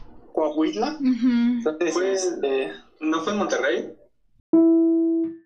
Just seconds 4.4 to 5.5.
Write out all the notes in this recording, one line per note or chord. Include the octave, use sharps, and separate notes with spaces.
E4